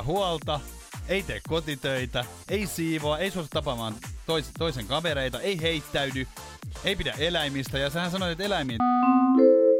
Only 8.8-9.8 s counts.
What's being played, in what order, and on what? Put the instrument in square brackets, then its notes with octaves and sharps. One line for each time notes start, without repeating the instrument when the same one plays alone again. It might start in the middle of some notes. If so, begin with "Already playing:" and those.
Already playing: [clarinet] B3
[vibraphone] C4
E4 A4 C5